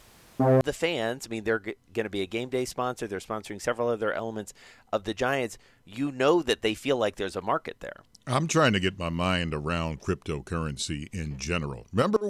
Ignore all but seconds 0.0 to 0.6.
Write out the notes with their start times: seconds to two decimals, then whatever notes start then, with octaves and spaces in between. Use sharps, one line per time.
0.39 C3